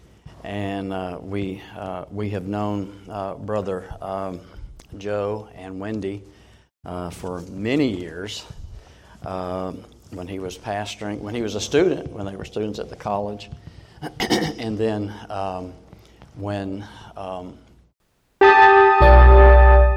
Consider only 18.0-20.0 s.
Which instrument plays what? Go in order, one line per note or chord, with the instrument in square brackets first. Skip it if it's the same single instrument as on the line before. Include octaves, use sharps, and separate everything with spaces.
[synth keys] G4 A5 D#6
[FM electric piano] B1 D5 A6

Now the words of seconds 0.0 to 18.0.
and uh, we uh, we have known uh, brother um, Joe and Wendy uh, for many years. Um, when he was pastoring, when he was a student, when they were students at the college, and then um, when um,